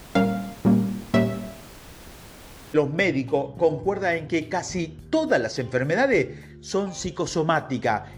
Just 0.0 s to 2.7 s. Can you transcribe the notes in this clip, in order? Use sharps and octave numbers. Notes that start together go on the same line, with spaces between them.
A#2 G3 A#3 C#4 F5
A#2 G3 A#3 C#4
A#2 G3 A#3 C#4 E5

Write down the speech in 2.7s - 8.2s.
los médicos concuerda en que casi todas las enfermedades son psicosomáticas,